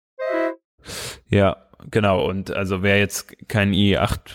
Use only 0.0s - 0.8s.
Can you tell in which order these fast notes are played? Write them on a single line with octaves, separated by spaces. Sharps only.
C5 D#5 E5 F#4 E4